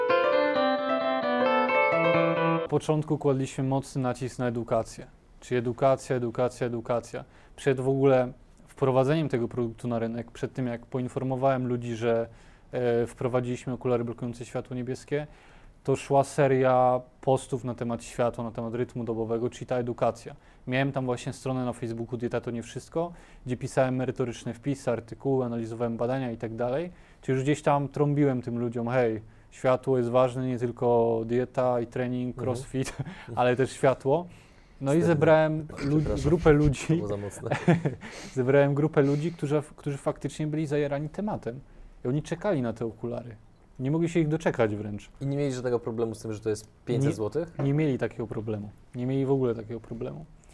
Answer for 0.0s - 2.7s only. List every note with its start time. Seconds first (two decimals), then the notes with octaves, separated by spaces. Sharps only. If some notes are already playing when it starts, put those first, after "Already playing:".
Already playing: A4 B4
0.09 F4 C5
0.24 D5
0.32 D4 C5
0.55 C4 D5
0.78 C4
0.89 E5
1.01 C4 E5
1.23 B3 D5
1.40 C5
1.46 A4
1.69 A4 C5
1.75 D5
1.92 E3 E5
2.04 C5
2.14 E3 D5
2.36 E3 B4